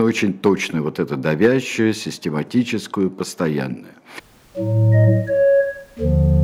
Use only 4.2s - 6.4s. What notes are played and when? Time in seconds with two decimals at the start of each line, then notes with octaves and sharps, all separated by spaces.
4.57 A2 F#3
4.93 D#5
5.28 C#5
5.99 D#2 D3 F3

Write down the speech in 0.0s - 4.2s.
очень точно вот это давящую, систематическую, постоянную.